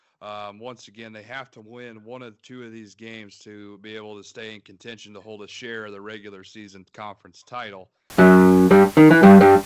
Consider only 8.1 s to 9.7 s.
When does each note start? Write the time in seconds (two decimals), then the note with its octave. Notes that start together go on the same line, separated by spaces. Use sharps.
8.18 F#2 F#3
8.71 G2 G3
8.97 D#3
9.11 E3
9.23 G2 G3
9.41 G2 G3